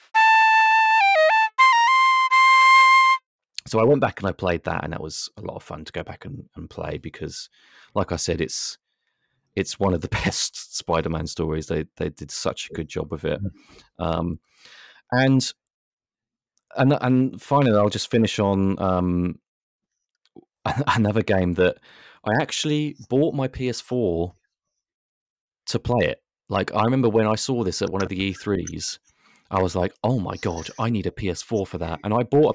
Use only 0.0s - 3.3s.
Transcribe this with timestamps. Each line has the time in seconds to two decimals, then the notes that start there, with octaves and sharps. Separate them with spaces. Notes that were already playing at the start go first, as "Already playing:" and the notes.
0.15 A5
1.01 G5
1.15 D#5
1.30 A5
1.59 C6
1.73 A#5
1.88 C6
2.31 C6